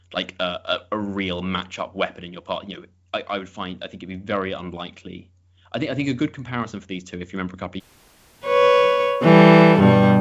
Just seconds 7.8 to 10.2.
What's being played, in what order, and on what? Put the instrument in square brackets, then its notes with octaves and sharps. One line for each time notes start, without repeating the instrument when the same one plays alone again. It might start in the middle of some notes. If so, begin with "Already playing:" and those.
[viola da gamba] B4 C#5
E3 G3 A4
G2 B2 G3